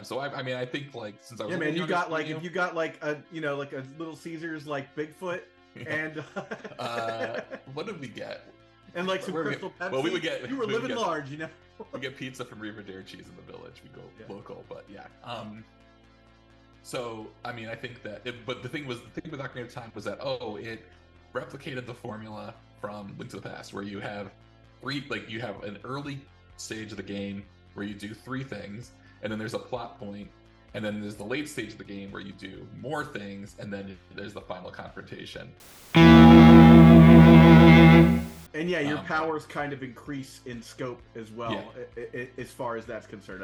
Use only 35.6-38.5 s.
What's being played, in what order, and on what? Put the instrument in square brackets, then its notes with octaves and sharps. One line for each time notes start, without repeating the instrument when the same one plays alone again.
[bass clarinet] D#2 [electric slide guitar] E3